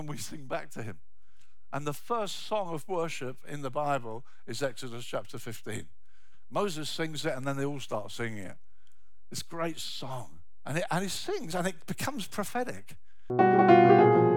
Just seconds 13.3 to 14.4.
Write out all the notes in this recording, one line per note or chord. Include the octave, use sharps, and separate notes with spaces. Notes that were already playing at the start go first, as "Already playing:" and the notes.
Already playing: B2
G3 F#4
G3
F#4
B2 F4
B2
G4
A#2 G#4
F3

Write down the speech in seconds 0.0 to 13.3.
and we sing back to him. And the first song of worship in the Bible is Exodus chapter 15. Moses sings it and then they all start singing it. This great song. And, it, and he sings and it becomes prophetic.